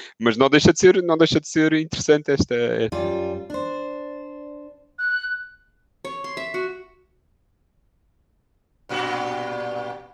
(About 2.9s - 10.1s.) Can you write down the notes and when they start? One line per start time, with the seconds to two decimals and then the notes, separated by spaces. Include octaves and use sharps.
2.92 F#2 G3 F4
3.50 D4 C5
4.99 F#6
6.05 C#5
6.24 C6
6.37 E5
6.54 F#4
8.89 G2 A#2 F#4